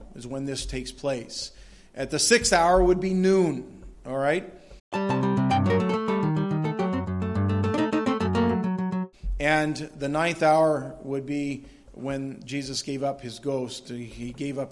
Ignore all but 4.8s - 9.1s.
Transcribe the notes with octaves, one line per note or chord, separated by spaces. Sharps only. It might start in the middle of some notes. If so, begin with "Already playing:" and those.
G3 A5
C3 A5
G3
C3
G2 G5
F#3 A#4
A3
A4
A3
G3 A4
D#3
G3
D#3
A3 A4
F#3 G4
F#2 C4
F#2
A3
G2
A3
A3
D4
A3 D#4
A3 D#4
A3 C4
F#2 A3
A3 A#3
F#3
F#3
F#3
F#3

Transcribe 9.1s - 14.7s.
And the ninth hour would be when Jesus gave up his ghost, he gave up